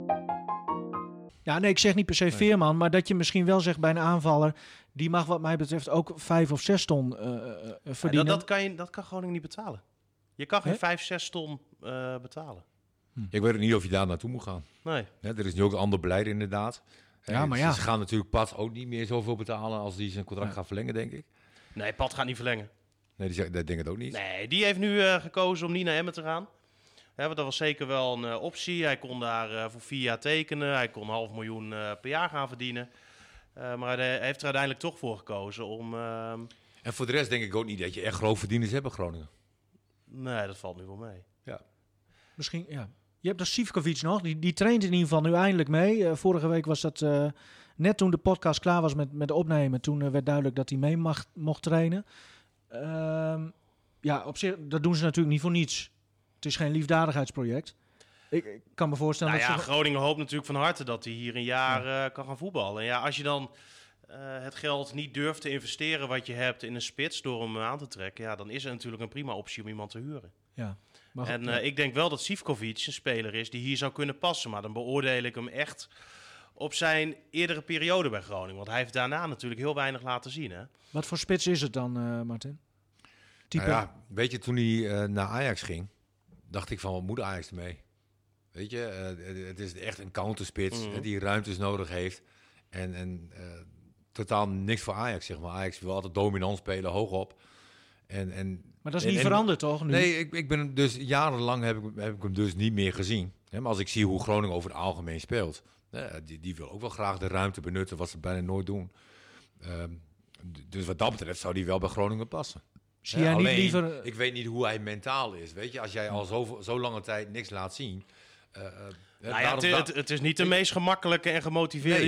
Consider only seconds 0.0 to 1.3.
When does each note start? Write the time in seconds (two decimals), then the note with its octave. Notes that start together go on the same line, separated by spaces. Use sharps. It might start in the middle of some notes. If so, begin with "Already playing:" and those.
Already playing: F3 C4 D#4
0.09 D#5 G5
0.29 F5 G#5
0.48 G#5 C6
0.68 F3 A#3 D#4 A#5 C#6
0.93 C6 D#6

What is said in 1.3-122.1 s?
ja nee, ik zeg niet per se Veerman, maar dat je misschien wel zegt bij een aanvaller, die mag wat mij betreft ook vijf of zes ton eh, eh, Ja, verdienen. dat, dat, kan je, dat kan Groningen niet betalen. Je kan geen Hè? 5, 6 ton eh, betalen. Ik weet ook niet of je daar naartoe moet gaan. Nee. Hè, er is nu ook een ander beleid inderdaad. Ja, maar ze- ja. Ze gaan natuurlijk Pat ook niet meer zoveel betalen als die zijn contract gaat verlengen, denk ik. nee, Pad gaat niet verlengen. Nee, die dat denk ik het ook niet. Nee, die heeft nu eh, gekozen om niet naar Emmen te gaan. Hè, want dat was zeker wel een eh, optie. Hij kon daar eh, voor vier jaar tekenen. Hij kon een half miljoen eh, per jaar gaan verdienen. Eh, maar hij heeft er uiteindelijk toch voor gekozen om... ehm, En voor de rest denk ik ook niet dat je echt grootverdieners hebt in Groningen. nee, dat valt nu wel mee. Ja. Misschien, ja. Je hebt dus Sivkovic nog, die, die traint in ieder geval nu eindelijk mee. Eh, vorige week was dat eh, net toen de podcast klaar was met, met opnemen. Toen eh, werd duidelijk dat hij mee mag, mocht trainen. Ehm, ja, op zich, dat doen ze natuurlijk niet voor niets. Het is geen liefdadigheidsproject. Ik, ik kan me voorstellen Nou dat ja, ze... Groningen hoopt natuurlijk van harte dat hij hier een jaar kan gaan voetballen. En ja, als je dan het geld niet durft te investeren wat je hebt in een spits door hem aan te trekken, ja, dan is er natuurlijk een prima optie om iemand te huren. Ja. Maar En ja. eh, ik denk wel dat Sivkovic een speler is die hier zou kunnen passen. Maar dan beoordeel ik hem echt op zijn eerdere periode bij Groningen. Want hij heeft daarna natuurlijk heel weinig laten zien. Hè? Wat voor spits is het dan, eh, Martin? Type? Nou ja, weet je, toen hij eh, naar Ajax ging, dacht ik van, wat moet Ajax ermee? Weet je, het is echt een counterspits Mhm. die ruimtes nodig heeft. En, en eh, totaal niks voor Ajax, zeg maar. Ajax wil altijd dominant spelen, hoog op. En, en, maar dat is niet en- veranderd, toch? Nu? Nee, ik, ik ben hem dus jarenlang heb ik, heb ik hem dus niet meer gezien. Maar als ik zie hoe Groningen over het algemeen speelt, die, die wil ook wel graag de ruimte benutten, wat ze bijna nooit doen. Ehm, dus wat dat betreft zou die wel bij Groningen passen. Zie jij niet alleen, liever... Ik weet niet hoe hij mentaal is. Weet je, als jij al zo, zo lange tijd niks laat zien. Eh, eh, Nou ja, het, het, het is niet de meest gemakkelijke en gemotiveerde Nee,